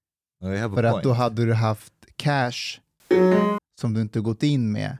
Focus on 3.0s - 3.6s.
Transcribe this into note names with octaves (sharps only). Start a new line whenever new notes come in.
F#3
G#3